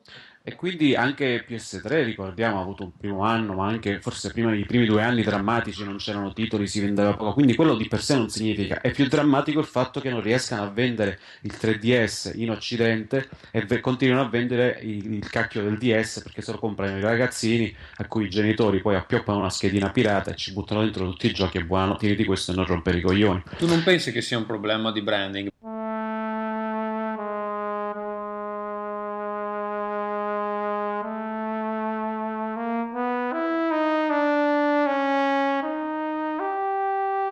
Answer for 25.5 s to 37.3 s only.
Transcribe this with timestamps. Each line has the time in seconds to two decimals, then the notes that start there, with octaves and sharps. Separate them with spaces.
25.64 A3
27.18 G#3
27.95 G#3
31.03 A3
32.56 A#3
32.94 B3
33.33 E4
33.71 D#4
34.10 D4
34.86 C#4
35.63 D#4
36.40 G4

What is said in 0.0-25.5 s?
E quindi anche PS3, ricordiamo, ha avuto un primo anno, ma anche forse prima dei primi due anni drammatici non c'erano titoli, si vendeva poco. Quindi quello di per sé non significa. È più drammatico il fatto che non riescano a vendere il 3DS in Occidente e v- continuino a vendere il, il, cacchio del DS perché se lo comprano i ragazzini a cui i genitori poi appioppano una schedina pirata e ci buttano dentro tutti i giochi e buonanotte di questo e non rompere i coglioni. Tu non pensi che sia un problema di branding?